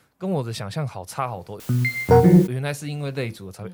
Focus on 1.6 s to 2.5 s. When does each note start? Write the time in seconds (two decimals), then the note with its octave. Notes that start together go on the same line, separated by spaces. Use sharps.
1.69 B2
1.85 C7
2.09 F2 B2 A#4 F#5
2.23 D#3 F3 F#3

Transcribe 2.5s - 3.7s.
原来是因为类组的差别。